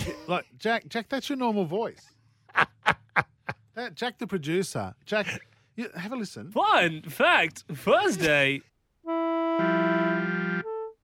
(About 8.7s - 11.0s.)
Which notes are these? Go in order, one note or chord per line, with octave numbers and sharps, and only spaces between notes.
E4
F3 G3
A4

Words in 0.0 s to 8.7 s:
Like Jack, Jack, that's your normal voice. that, Jack, the producer. Jack, you, have a listen. Fun fact: Thursday.